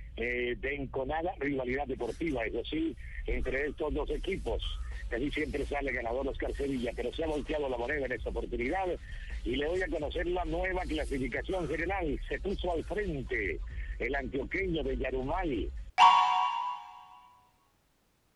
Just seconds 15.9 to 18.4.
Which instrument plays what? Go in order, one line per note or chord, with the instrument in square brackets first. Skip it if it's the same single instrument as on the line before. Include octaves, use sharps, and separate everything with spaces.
[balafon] F#5 G#5 A#5 B5 C#6